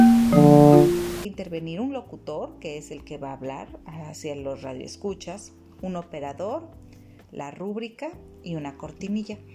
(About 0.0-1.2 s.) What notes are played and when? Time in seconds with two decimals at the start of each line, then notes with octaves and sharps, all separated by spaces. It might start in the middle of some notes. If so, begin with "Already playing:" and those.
Already playing: A#3
0.33 D3 F3
0.73 F4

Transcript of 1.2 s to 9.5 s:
intervenir un locutor, que es el que va a hablar hacia los radioescuchas, un operador, la rúbrica y una cortinilla.